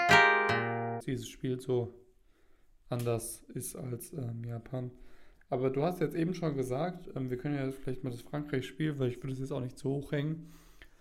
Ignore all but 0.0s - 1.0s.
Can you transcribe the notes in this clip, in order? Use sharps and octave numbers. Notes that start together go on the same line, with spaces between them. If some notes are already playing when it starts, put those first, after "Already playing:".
Already playing: F4
G#3 G4 A#4
A#2